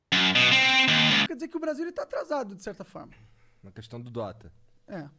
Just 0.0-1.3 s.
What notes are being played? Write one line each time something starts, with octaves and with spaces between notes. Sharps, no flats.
F#2
B2
C4
D#2
C#2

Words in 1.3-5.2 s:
quer dizer que o Brasil ele tá atrasado, de certa forma. Na questão do Dota. É.